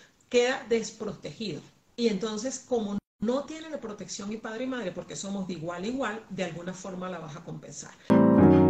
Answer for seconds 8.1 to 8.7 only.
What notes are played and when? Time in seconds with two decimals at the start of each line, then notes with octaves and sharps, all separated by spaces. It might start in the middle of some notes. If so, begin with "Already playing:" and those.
Already playing: A2 E3 G3 C4 A#5
8.38 F#2 D#3 F#3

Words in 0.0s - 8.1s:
queda desprotegido. Y entonces, como no tiene la protección y padre y madre porque somos de igual a igual, de alguna forma la vas a compensar.